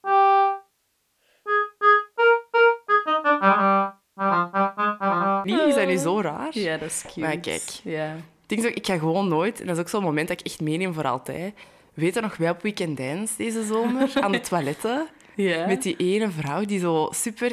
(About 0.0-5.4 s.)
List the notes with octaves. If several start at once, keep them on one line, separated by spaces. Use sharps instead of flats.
G4
G#4
G#4
A#4
A#4
G#4
D#4
D4
G3
G#3
G3
G3
F3
G3
G#3
G3
F3
G3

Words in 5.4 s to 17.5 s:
niet? Is dat nu zo raar? Ja, dat is cute. Maar kijk. Ja. Ik denk zo, ik ga gewoon nooit, en dat is ook zo'n moment dat ik echt meeneem voor altijd. Weet je nog, wij op Weekend Dance deze zomer, aan de toiletten, Ja. met die ene vrouw die zo super...